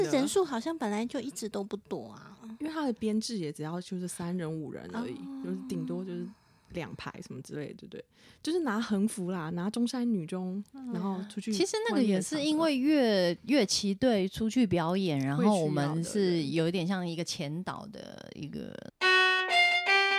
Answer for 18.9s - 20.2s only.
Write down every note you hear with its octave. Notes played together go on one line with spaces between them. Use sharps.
F#4
F5
G4